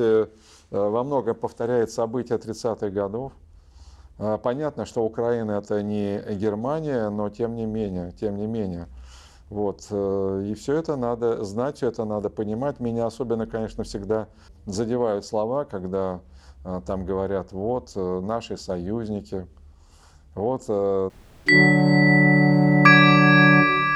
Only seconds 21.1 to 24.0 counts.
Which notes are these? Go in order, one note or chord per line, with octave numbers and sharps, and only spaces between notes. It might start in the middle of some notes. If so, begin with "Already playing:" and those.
D3 F#3 B6
D6 G#6 D7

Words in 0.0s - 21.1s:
э, во многом повторяет события 30-х годов. А, понятно, что Украина это не Германия, но тем не менее, тем не менее. Вот. Э, и все это надо знать, все это надо понимать. Меня особенно, конечно, всегда задевают слова, когда э, там говорят, вот, наши союзники, вот, э,